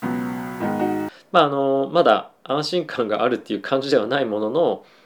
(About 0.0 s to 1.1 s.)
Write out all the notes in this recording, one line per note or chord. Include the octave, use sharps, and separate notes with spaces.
C#2 B2 F#3 B3
G#2 D#3 G#3 B3 D#4
D#4 F#4